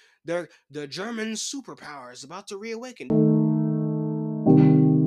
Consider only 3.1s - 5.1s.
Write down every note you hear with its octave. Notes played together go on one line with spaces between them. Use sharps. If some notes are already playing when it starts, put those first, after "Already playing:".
Already playing: D#3 A3 D#4
C3 D#3 G3